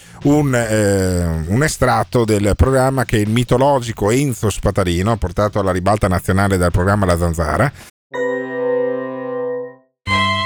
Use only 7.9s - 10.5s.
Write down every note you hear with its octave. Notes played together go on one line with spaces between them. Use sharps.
C3 B4 B5 A#6
G2 E5 C6